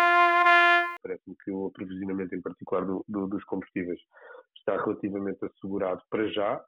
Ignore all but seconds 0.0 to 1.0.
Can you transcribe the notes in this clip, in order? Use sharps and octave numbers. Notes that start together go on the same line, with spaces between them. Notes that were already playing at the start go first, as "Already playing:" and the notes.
Already playing: F4
F4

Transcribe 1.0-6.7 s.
Parece-me que o aprovisionamento, em particular do, do, dos combustíveis, está relativamente assegurado para já.